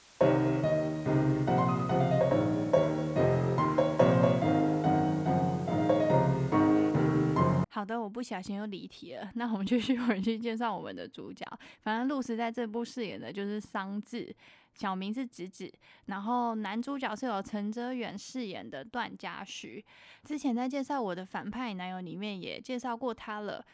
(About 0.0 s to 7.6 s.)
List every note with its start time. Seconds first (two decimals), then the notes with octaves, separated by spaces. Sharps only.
0.21 C2 C3 D#3 C#5
0.63 D#2 D#3 D#5
1.05 C#2 C3 D#3
1.47 C2 A#2 F3 F#5
1.58 C6
1.68 D#6
1.79 D#6
1.89 C#2 C3 F3 F#5
2.00 F5
2.11 D#5
2.21 C#5
2.31 A#1 G#2 D#3 C#5
2.73 D#2 D#3 C#5
3.16 F1 F2 C3 F3 D#5
3.57 D#2 D#3 C6
3.78 C#5
3.99 C2 A#2 F3 C#5
4.12 C5
4.23 C#5
4.42 G#1 G#2 D#3 F5
4.84 G#1 F#2 D#3 F#5
5.26 G#1 F#2 C#3 F3 F#5
5.67 A#1 G#2 D#3 F5
5.78 F5
5.89 C#5
6.00 D#5
6.09 C#2 C3 F3 A#5
6.52 G#1 G#2 D#3 C#6
6.94 F1 D#2 D#3
7.36 F#1 F#2 F3 C6